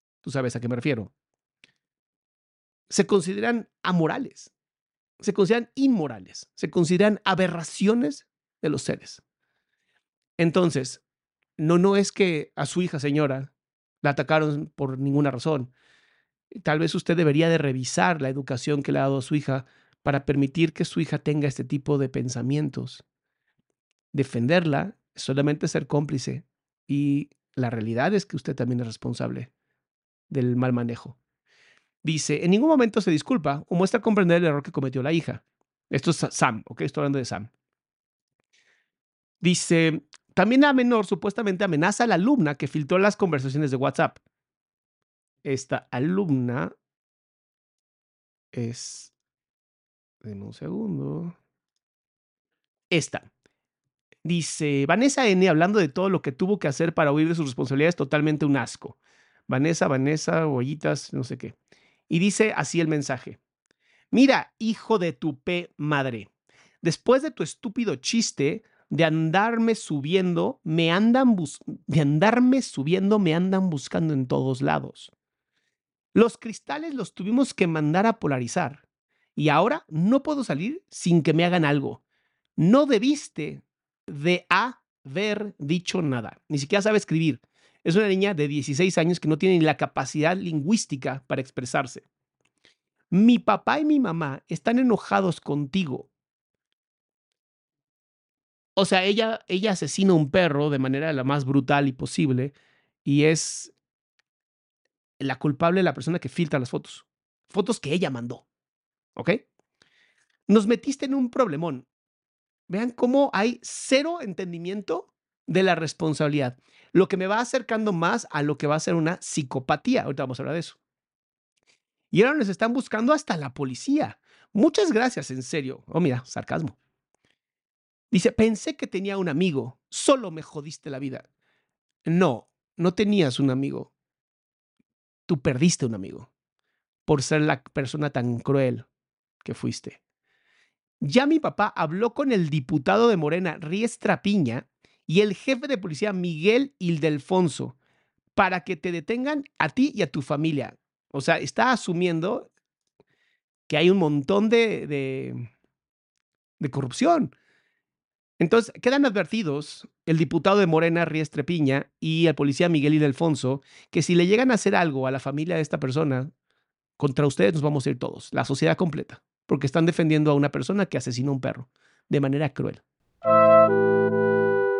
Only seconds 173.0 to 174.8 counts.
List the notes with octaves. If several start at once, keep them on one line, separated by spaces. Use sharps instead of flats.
A2 E3 C5 E5
G4 B4
G4 B4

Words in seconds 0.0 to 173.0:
tú sabes a qué me refiero, se consideran amorales se consideran inmorales, se consideran aberraciones de los seres. Entonces, no, no es que a su hija señora la atacaron por ninguna razón. Tal vez usted debería de revisar la educación que le ha dado a su hija para permitir que su hija tenga este tipo de pensamientos. Defenderla es solamente ser cómplice y la realidad es que usted también es responsable del mal manejo. Dice, en ningún momento se disculpa o muestra comprender el error que cometió la hija. Esto es Sam, ¿ok? Estoy hablando de Sam. Dice, también la menor supuestamente amenaza a la alumna que filtró las conversaciones de WhatsApp. Esta alumna es... Deme un segundo. Esta. Dice, Vanessa N, hablando de todo lo que tuvo que hacer para huir de sus responsabilidades, totalmente un asco. Vanessa, Vanessa, Ollitas, no sé qué. Y dice así el mensaje. Mira, hijo de tu P madre, después de tu estúpido chiste de andarme subiendo, me andan de andarme subiendo, me andan buscando en todos lados. Los cristales los tuvimos que mandar a polarizar y ahora no puedo salir sin que me hagan algo. No debiste de haber dicho nada, ni siquiera sabe escribir. Es una niña de 16 años que no tiene ni la capacidad lingüística para expresarse. Mi papá y mi mamá están enojados contigo. O sea, ella, ella asesina a un perro de manera la más brutal y posible y es la culpable la persona que filtra las fotos. Fotos que ella mandó. ¿Ok? Nos metiste en un problemón. Vean cómo hay cero entendimiento de la responsabilidad, lo que me va acercando más a lo que va a ser una psicopatía. Ahorita vamos a hablar de eso. Y ahora nos están buscando hasta la policía. Muchas gracias, en serio. Oh, mira, sarcasmo. Dice, pensé que tenía un amigo, solo me jodiste la vida. No, no tenías un amigo. Tú perdiste un amigo por ser la persona tan cruel que fuiste. Ya mi papá habló con el diputado de Morena, Riestra Piña, y el jefe de policía Miguel Ildefonso para que te detengan a ti y a tu familia. O sea, está asumiendo que hay un montón de, corrupción. Entonces, quedan advertidos el diputado de Morena, Riestre Piña, y el policía Miguel Ildefonso, que si le llegan a hacer algo a la familia de esta persona, contra ustedes nos vamos a ir todos, la sociedad completa, porque están defendiendo a una persona que asesinó a un perro de manera cruel.